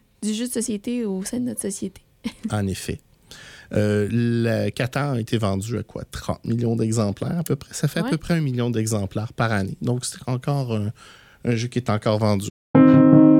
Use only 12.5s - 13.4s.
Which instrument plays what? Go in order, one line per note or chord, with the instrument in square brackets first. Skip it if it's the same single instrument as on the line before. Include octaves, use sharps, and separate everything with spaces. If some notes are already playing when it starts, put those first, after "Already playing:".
[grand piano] D#3 [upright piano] C4
[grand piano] D#3
D#3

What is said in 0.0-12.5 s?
du jeu de société au sein de notre société. En effet. Euh, le Catan a été vendu à quoi? 30 millions d'exemplaires à peu près? Ça fait à peu près un million d'exemplaires par année. Donc, c'est encore un, un jeu qui est encore vendu.